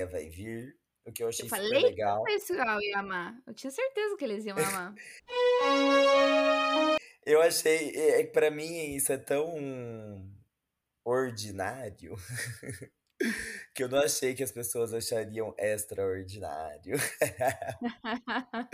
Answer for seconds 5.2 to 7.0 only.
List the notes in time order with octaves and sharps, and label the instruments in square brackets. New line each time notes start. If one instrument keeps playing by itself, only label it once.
[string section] B4
[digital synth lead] C#4 [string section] C#5
[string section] C#5
D#5
[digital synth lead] D#4